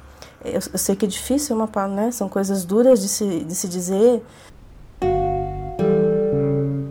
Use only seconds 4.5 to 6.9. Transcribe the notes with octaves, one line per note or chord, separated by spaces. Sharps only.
G1 F#4 F5
E3 G3 A4
C#3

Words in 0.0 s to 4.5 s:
Eu, eu sei que é difícil, é uma, né? são coisas duras de se, de se dizer,